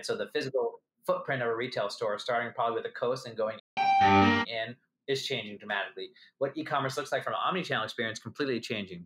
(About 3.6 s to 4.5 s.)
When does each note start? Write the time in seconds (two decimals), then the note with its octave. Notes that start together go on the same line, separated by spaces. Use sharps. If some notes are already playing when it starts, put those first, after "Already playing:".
3.78 G5
4.01 G2
4.22 A#3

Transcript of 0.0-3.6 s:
So the physical footprint of a retail store, starting probably with a coast and going